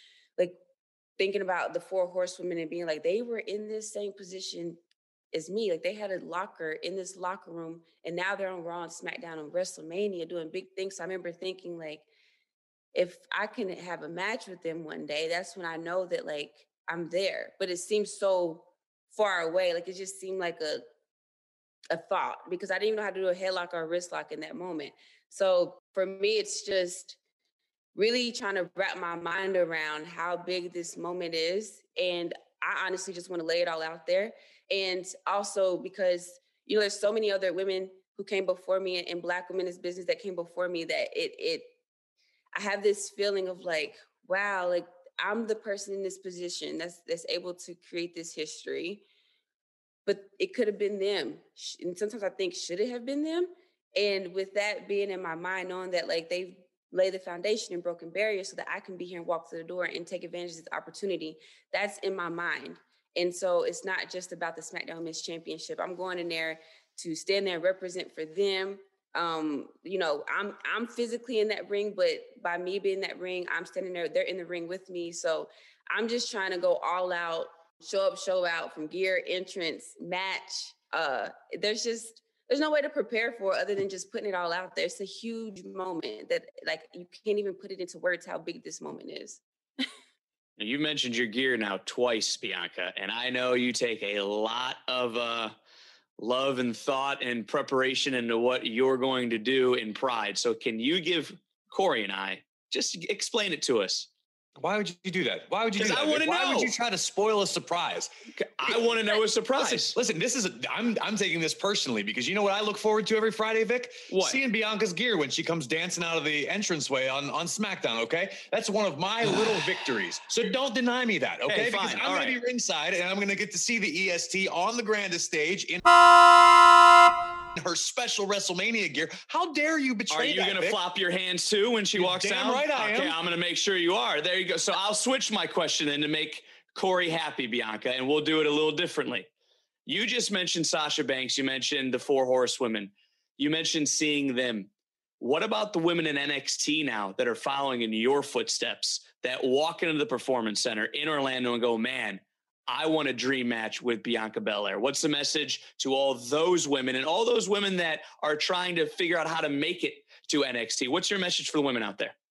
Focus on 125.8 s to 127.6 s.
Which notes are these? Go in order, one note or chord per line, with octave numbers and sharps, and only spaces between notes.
F4 F5 B5 D#6 E6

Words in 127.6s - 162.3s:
her special WrestleMania gear. How dare you betray Are you that, going to Vic? flop your hands too when she You're walks damn down? right I okay, am. I'm going to make sure you are. There you go. So I'll switch my question then to make Corey happy, Bianca, and we'll do it a little differently. You just mentioned Sasha Banks. You mentioned the four horsewomen. You mentioned seeing them. What about the women in NXT now that are following in your footsteps that walk into the performance center in Orlando and go, man, I want a dream match with Bianca Belair. What's the message to all those women and all those women that are trying to figure out how to make it to NXT? What's your message for the women out there?